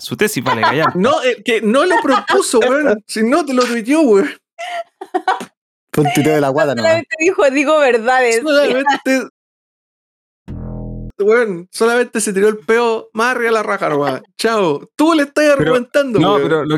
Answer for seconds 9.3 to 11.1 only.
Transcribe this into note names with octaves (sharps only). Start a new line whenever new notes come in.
E1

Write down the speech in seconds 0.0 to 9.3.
su tesis vale callar. No, eh, que no lo propuso, weón. Si no te lo tuiteó, weón. Fue un de la guata nomás. Solamente dijo, digo verdades. Solamente,